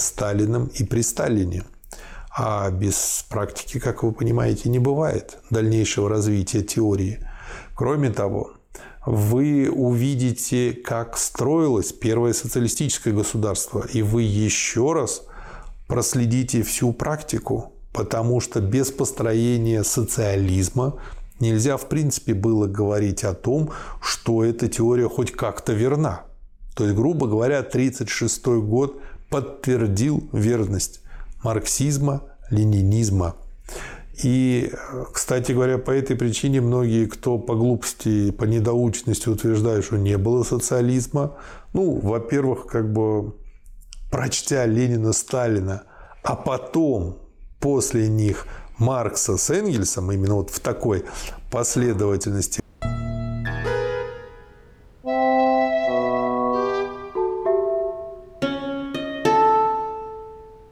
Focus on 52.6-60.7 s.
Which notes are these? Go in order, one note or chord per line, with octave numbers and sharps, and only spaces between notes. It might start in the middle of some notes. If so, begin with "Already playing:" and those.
D#1 A#2 E5
D#2 G#6 A6
G#4 A#4 B4
C4 E5
B2
G4
F#4 A4 A5
F#4 G4 E5
C#4
D#5
A4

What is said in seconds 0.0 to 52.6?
Сталиным и при Сталине. А без практики, как вы понимаете, не бывает дальнейшего развития теории. Кроме того, вы увидите, как строилось первое социалистическое государство, и вы еще раз проследите всю практику, потому что без построения социализма Нельзя, в принципе, было говорить о том, что эта теория хоть как-то верна. То есть, грубо говоря, 1936 год подтвердил верность марксизма, ленинизма. И, кстати говоря, по этой причине многие, кто по глупости, по недоученности утверждают, что не было социализма, ну, во-первых, как бы прочтя Ленина, Сталина, а потом после них Маркса с Энгельсом, именно вот в такой последовательности,